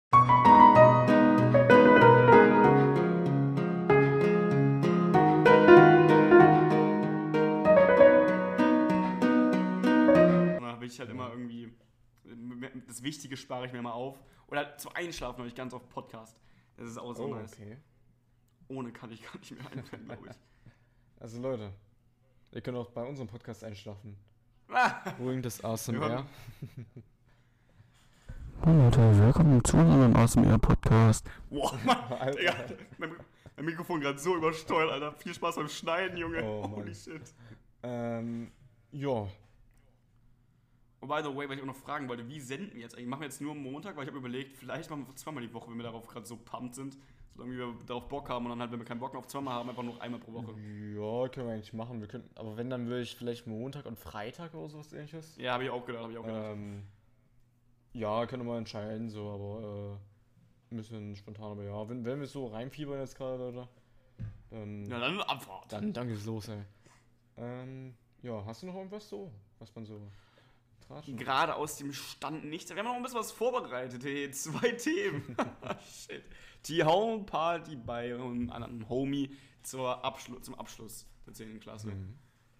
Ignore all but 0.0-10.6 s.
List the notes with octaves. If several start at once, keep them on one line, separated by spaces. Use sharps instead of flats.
B2 C#6
B5
G#3 B3 D#4 A#5
A#5
B5
B2 D#5
G#3 B3 D#4
B2
C#5
G#3 B3 D#4 B4
B4
B4
B2 A#4
A#4
G#3 B3 D#4 G#4
C#3 F#4
F3 G#3
C#3
F3 G#3
C#3 G#4
F3 G#3
C#3
F3 G#3
D#3 F#4
G#3 D#4 A#4 B4
F4
D#3 F#4
G#3 D#4 A#4
F4
D#3 F#4
G#3 D#4 A#4
D#3
G#3 D#4 A#4
F#3 D#5
C#5
B4
B3 D#4 C#5
F#3
B3 D#4
F#3
B3 D#4
F#3
B3 D#4
C#5
F3 D#5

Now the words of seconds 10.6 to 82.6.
Da will ich halt immer irgendwie, das Wichtige spare ich mir mal auf. Oder zum Einschlafen höre ich ganz oft Podcast. Das ist auch so oh, nice. okay. Ohne kann ich gar nicht mehr einpennen, glaube ich. Also Leute, ihr könnt auch bei unserem Podcast einschlafen. Ah! Ruhig das ASMR. Hallo Leute, willkommen zu unserem ASMR-Podcast. Boah, Mann, Alter. Digga, mein, mein Mikrofon gerade so übersteuert, Alter. Viel Spaß beim Schneiden, Junge. Oh, Holy Mann. shit. Ähm, ja. Und by the way, weil ich auch noch fragen wollte, wie senden wir jetzt eigentlich? Machen wir jetzt nur am Montag, weil ich habe überlegt, vielleicht machen wir zweimal die Woche, wenn wir darauf gerade so pumped sind. Solange wir darauf Bock haben und dann halt, wenn wir keinen Bock mehr auf zweimal haben, einfach nur einmal pro Woche. Ja, können wir eigentlich machen. Wir können, aber wenn, dann würde ich vielleicht Montag und Freitag oder sowas ähnliches. Ja, habe ich auch gedacht, habe ich auch gedacht. Ähm, ja, können wir mal entscheiden, so, aber äh, ein bisschen spontan, aber ja, wenn, wenn wir so reinfiebern jetzt gerade, Leute, dann, Ja, dann Abfahrt. dann, dann geht's los, ey. Ähm, ja, hast du noch irgendwas so, was man so? Gerade aus dem Stand nichts. Wir haben noch ein bisschen was vorbereitet. Hey, zwei Themen. Shit. Die Home-Party bei einem anderen Homie zur Abschlu zum Abschluss der 10. Klasse. Mhm.